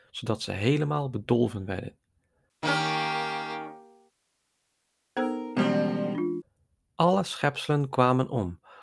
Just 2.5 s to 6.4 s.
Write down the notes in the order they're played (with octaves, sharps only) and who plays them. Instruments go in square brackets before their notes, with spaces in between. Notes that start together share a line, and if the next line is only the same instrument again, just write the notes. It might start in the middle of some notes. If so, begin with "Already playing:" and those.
[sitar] D#3 C#4 [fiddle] A#3 G4
[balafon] B3 A4 C5 [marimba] D#4 E6 [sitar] A#4
[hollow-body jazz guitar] B2 G3 [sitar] D3 F3 C4 [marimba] E3 G#3 C#4
[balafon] D4 F4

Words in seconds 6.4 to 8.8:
Alle schepselen kwamen om,